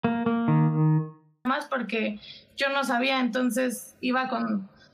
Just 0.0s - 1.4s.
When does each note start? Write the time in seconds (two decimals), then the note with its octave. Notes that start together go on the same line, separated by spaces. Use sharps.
0.04 A#3
0.26 A#3
0.48 D#3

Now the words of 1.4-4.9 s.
más porque yo no sabía, entonces iba con,